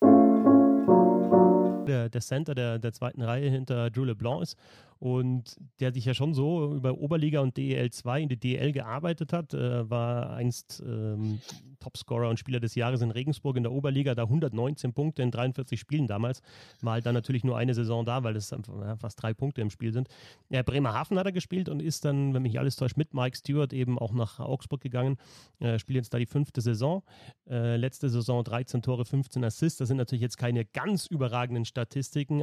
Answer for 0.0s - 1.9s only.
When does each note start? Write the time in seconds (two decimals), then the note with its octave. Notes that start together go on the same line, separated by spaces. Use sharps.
0.02 A3 C#4 F4
0.44 A3 C#4 F4
0.88 F#3 A#3 D4 F4
1.31 F#3 A#3 D4 F4